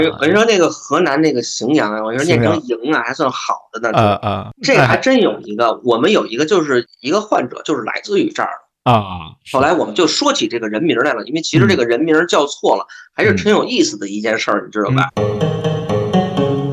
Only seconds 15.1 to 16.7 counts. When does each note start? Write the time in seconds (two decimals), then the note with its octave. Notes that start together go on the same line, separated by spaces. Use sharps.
15.17 G#2
15.41 D#3
15.65 D#3
15.90 G#2
16.14 F#3
16.37 C#3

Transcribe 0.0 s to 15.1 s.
我跟你说，那个河南那个荥阳啊，我说念成营啊，还算好的呢。啊啊，这个还真有一个，我们有一个就是一个患者，就是来自于这儿啊。后来我们就说起这个人名来了，因为其实这个人名叫错了，还是挺有意思的一件事儿，你知道吧？